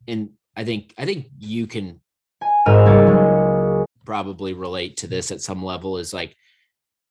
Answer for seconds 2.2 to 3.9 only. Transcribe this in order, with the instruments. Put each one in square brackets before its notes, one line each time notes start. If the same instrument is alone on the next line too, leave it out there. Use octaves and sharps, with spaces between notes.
[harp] G#5
G#1 G#2 A#4 E6 F6 D#7
C#2 G3 A#3 C#4 G#6 A6
F#3 G#3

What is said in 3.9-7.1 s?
probably relate to this at some level, is like